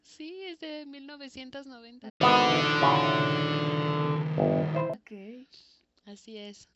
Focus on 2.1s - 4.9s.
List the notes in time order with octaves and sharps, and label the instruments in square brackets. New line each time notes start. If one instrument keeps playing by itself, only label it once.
[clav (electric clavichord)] G#1 B3 [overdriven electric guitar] D3
[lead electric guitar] D#3 F3
[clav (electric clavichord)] C#3 E4 F#4
G1
E4 C5